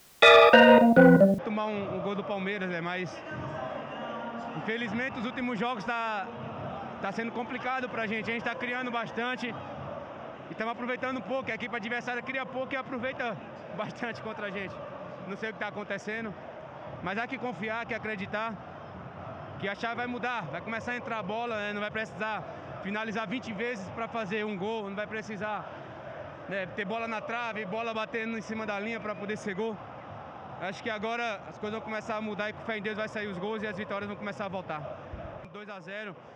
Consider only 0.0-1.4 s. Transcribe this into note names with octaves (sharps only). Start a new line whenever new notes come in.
A#4 D5 E5 G#5 D6 D#6
A#3 B4 C5 D#5 A#5
A#3
F3 C4 B4
G3